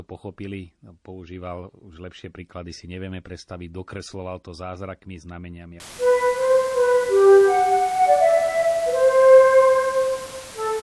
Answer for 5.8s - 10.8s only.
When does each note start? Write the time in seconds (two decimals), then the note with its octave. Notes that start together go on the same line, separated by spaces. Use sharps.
5.99 B4
6.36 C5
6.73 B4
7.09 G4
7.45 F#5
7.69 F#5
7.94 F#5
8.07 D5
8.19 E5
8.86 B4
8.91 C5
10.55 A4